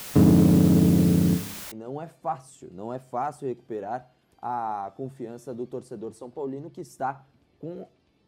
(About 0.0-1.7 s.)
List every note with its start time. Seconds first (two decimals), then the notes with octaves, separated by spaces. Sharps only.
0.16 F2 G#2 D3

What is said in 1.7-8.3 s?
E não é fácil, não é fácil recuperar a confiança do torcedor são paulino que está com